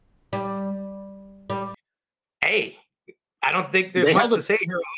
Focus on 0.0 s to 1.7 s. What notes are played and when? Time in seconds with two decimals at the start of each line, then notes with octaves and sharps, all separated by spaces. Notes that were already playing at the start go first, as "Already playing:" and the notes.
0.33 G3
1.50 G3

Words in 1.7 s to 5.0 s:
hey, I don't think there's They much to it- say here